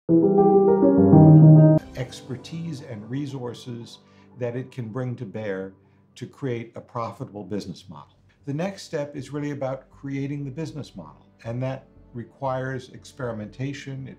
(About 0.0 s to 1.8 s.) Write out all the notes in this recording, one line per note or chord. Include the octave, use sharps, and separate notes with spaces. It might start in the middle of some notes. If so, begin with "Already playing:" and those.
E3
G3
G4
G3
A#4
C#4
G2
D#3
D#4
D#3
D#4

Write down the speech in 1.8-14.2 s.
expertise and resources that it can bring to bear to create a profitable business model. The next step is really about creating the business model, and that requires experimentation, it